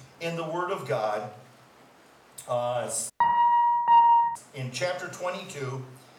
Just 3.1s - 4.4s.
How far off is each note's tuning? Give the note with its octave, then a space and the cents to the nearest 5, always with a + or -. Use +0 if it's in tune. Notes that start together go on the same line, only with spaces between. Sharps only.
A#5 +35
A#5 +10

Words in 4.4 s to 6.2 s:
in chapter 22,